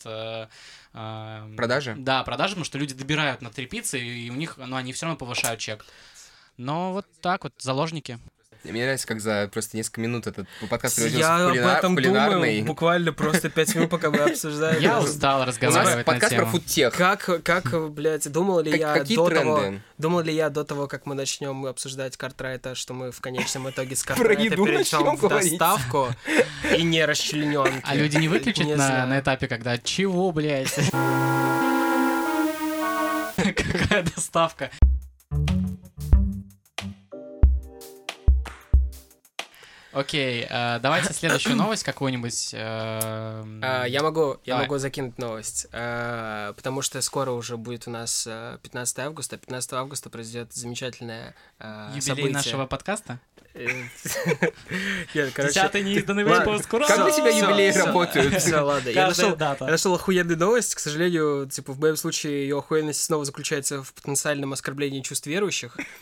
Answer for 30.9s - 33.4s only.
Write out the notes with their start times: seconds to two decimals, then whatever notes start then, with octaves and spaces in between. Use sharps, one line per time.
30.93 C3 C#4 E4 A#4
31.61 C4
32.25 D#4
32.82 A3 F#5 C#6